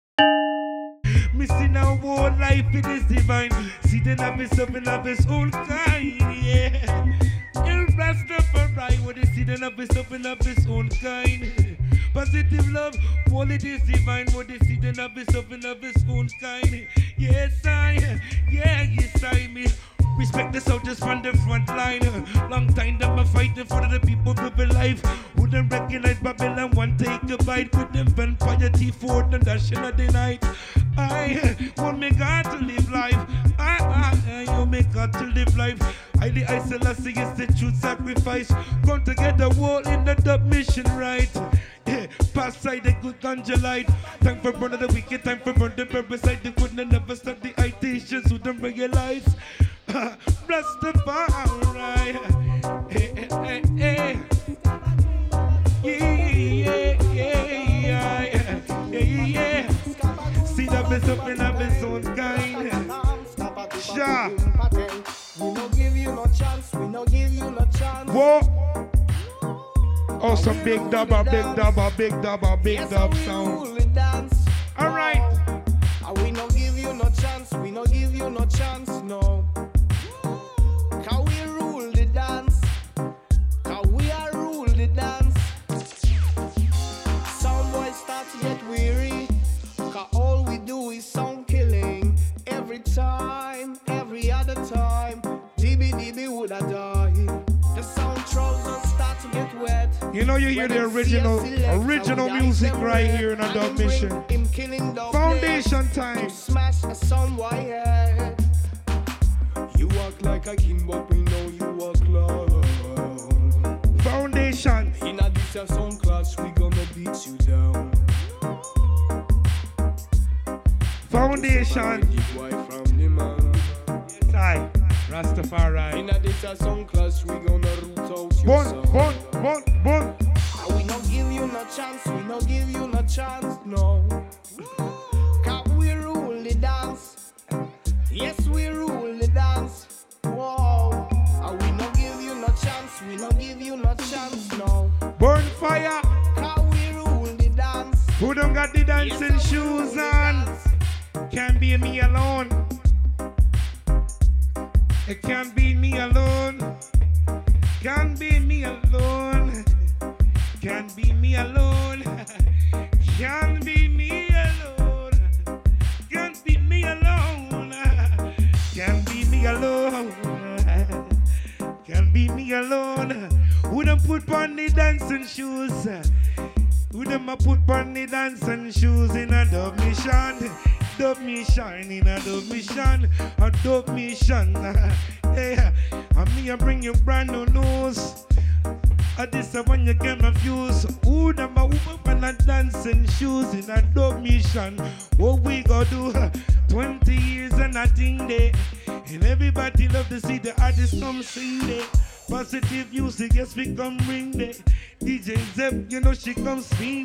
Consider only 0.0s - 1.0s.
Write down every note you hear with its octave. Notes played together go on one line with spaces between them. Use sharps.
D4 D#5 G#5 A6 F7 F#7